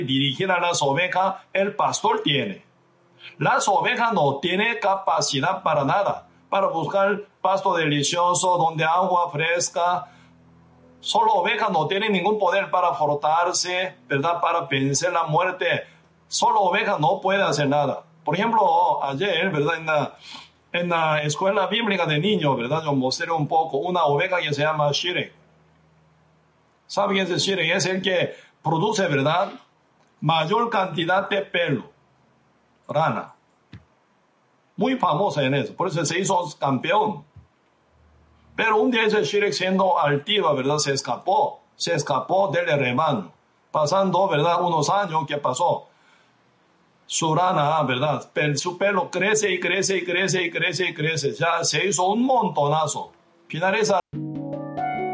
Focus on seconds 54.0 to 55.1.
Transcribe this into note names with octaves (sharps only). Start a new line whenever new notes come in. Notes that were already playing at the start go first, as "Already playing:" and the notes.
D3 G3 B3 D#4
C#4
D5
F5 F#5
A3 F#4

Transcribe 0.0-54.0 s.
dirigir a las ovejas? El pastor tiene. Las ovejas no tienen capacidad para nada, para buscar pasto delicioso, donde agua fresca, Solo oveja no tiene ningún poder para frotarse, ¿verdad? Para vencer la muerte. Solo oveja no puede hacer nada. Por ejemplo, ayer, ¿verdad? En la, en la escuela bíblica de niños, ¿verdad? Yo mostré un poco una oveja que se llama Shirek. ¿Sabe quién es el Shirek? Es el que produce, ¿verdad? Mayor cantidad de pelo. Rana. Muy famosa en eso. Por eso se hizo campeón. Pero un día ese Shirek siendo altiva, ¿verdad? Se escapó. Se escapó del rebaño. Pasando, ¿verdad? Unos años, ¿qué pasó? Su rana, ¿verdad? Su pelo crece y crece y crece y crece y crece. Ya se hizo un montonazo. Final esa